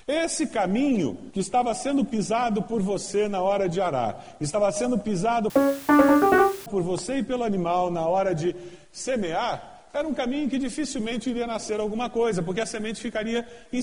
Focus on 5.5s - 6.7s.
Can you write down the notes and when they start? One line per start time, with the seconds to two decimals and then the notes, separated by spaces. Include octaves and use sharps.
5.56 C#4
5.89 D4
5.99 C#4
6.08 D4
6.22 G4
6.32 F#4
6.38 G4